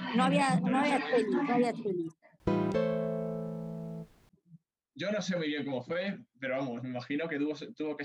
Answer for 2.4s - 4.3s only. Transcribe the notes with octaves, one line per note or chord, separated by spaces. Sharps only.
A2 E3 G3 D#4 F4 B4
E3 A3 A4 C5 C#5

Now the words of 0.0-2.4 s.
No había, no había no había.